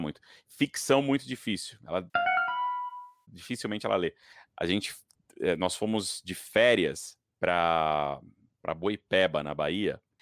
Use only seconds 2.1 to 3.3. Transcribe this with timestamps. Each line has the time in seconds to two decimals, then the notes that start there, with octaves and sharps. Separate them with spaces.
2.15 F5
2.26 F#5
2.37 F6
2.48 B5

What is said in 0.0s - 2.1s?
muito. Ficção muito difícil, ela